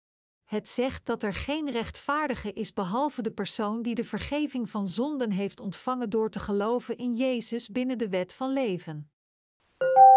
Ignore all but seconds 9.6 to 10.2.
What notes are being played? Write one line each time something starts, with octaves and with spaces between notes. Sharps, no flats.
C5
G5